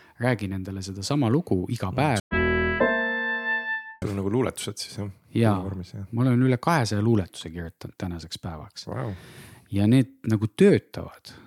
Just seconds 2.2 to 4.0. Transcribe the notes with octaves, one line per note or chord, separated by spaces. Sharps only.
E1 B2 E4
A#3 C5 E5 A5